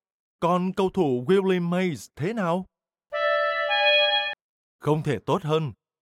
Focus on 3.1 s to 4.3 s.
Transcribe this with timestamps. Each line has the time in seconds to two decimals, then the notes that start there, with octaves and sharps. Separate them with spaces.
3.12 D5 E5
3.68 G#5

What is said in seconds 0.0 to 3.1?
Còn cầu thủ Willie Mays thế nào?